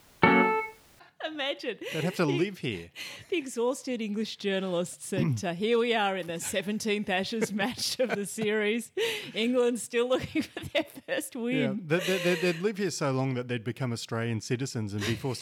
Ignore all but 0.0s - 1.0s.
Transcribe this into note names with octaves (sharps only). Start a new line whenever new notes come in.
F#3 A#3 C#4 A4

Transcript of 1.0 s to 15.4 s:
Imagine They'd have to live here. the exhausted English journalists and uh, here we are in the 17th Ashes match of the series. England still looking for their first win. they, they, they'd- live here so long that they'd become Australian citizens and be forced